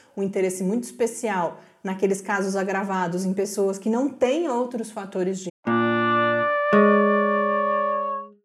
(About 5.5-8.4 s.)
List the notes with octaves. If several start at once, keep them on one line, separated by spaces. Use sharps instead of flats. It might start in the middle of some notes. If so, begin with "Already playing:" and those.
A#2 D4 D5
G#3 C#5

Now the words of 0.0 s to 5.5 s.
um interesse muito especial naqueles casos agravados em pessoas que não têm outros fatores de